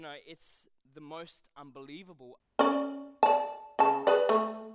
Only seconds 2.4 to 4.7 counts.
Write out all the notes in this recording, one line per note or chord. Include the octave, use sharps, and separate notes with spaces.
C#4 D5
D5 A5
C#3 A5
G#4 B4 D5
A3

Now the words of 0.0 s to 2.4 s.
know, it's the most unbelievable